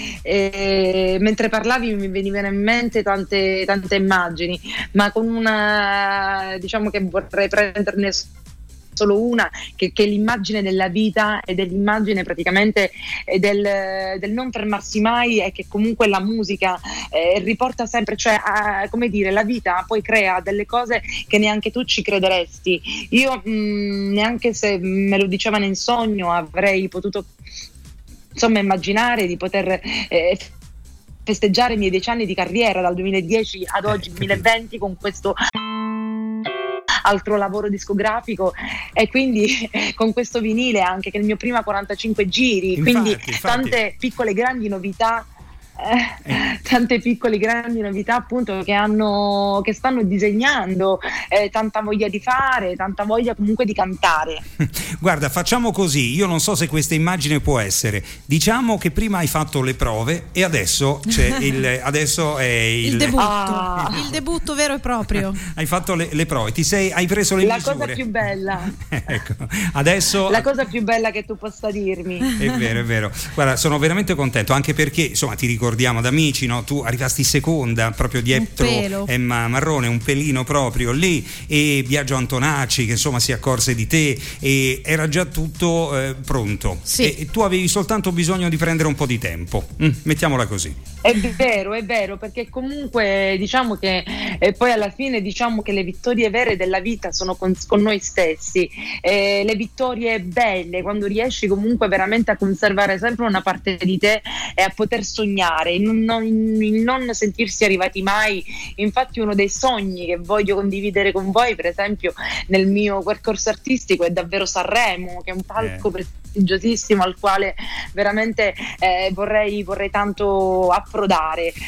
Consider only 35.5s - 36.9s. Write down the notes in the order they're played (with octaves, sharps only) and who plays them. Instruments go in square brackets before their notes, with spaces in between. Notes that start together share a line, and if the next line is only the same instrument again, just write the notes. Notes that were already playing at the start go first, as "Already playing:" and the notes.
[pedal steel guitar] A3 C6 E6
F#4 G4 C5 E5 F5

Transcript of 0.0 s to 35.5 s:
eh, mentre parlavi mi venivano in mente tante, tante immagini, ma con una diciamo che vorrei prenderne solo una, che, che è l'immagine della vita e dell'immagine praticamente eh, del, del, non fermarsi mai e che comunque la musica eh, riporta sempre, cioè a, come dire, la vita poi crea delle cose che neanche tu ci crederesti. Io mh, mm, neanche se me lo dicevano in sogno avrei potuto insomma immaginare di poter eh, festeggiare i miei dieci anni di carriera dal 2010 ad eh, oggi, 2020, con questo